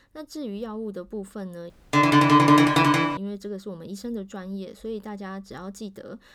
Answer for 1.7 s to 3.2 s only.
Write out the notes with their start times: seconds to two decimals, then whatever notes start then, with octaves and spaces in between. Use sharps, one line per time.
1.93 D3
2.03 E3
2.12 D3
2.21 E3
2.30 D3
2.40 E3
2.48 D3
2.58 E3
2.67 D3
2.76 E3
2.84 D3
2.94 E3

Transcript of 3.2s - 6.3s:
因为这个是我们医生的专业，所以大家只要记得，